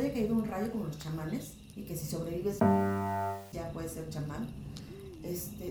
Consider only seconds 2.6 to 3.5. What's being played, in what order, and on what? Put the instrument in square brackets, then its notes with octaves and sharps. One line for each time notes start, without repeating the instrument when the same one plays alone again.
[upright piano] G2